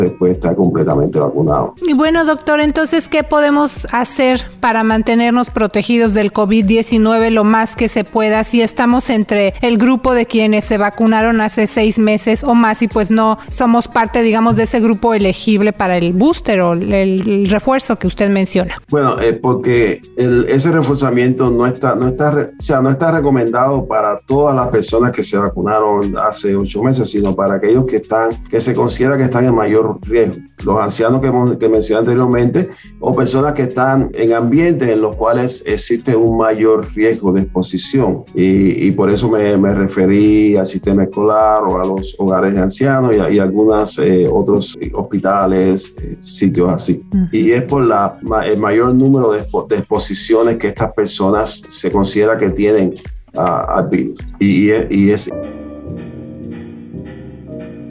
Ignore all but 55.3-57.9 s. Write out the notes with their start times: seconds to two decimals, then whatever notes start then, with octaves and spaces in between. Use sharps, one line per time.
55.31 D2 D3 A3 C4 D#4 D5
55.85 F2 C3 D#3 A#3
56.39 G2 F3 A#3
56.93 D2 C3 G3 C4 D#4
57.47 C3 F3 A#3 D4 D#5